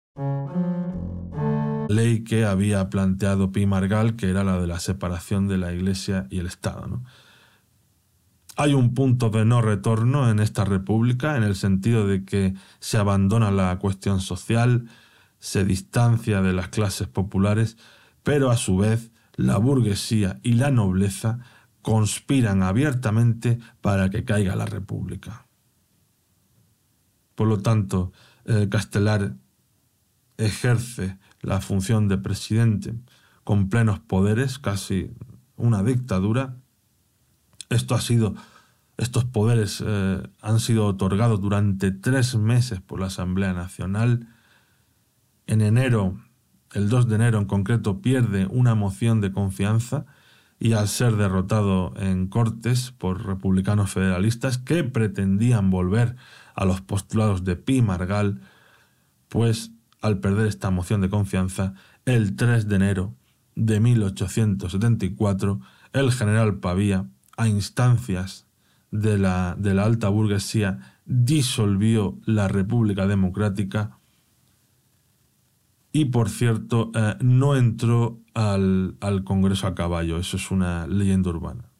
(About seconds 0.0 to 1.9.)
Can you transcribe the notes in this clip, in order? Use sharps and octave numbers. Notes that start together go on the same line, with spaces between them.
C#3
F3 F#3
F1
D3 A3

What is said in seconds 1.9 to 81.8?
ley que había planteado Pi Margal, que era la de la separación de la Iglesia y el Estado. Hay un punto de no retorno en esta república, en el sentido de que se abandona la cuestión social, se distancia de las clases populares, pero a su vez la burguesía y la nobleza conspiran abiertamente para que caiga la República. Por lo tanto, Castelar ejerce la función de presidente con plenos poderes, casi una dictadura. Esto ha sido, estos poderes eh, han sido otorgados durante tres meses por la Asamblea Nacional. En enero, el 2 de enero en concreto, pierde una moción de confianza y al ser derrotado en Cortes por republicanos federalistas que pretendían volver a los postulados de Pi Margal, pues al perder esta moción de confianza, el 3 de enero de 1874, el general Pavía, a instancias de la, de la alta burguesía, disolvió la República Democrática y, por cierto, eh, no entró al, al Congreso a caballo, eso es una leyenda urbana.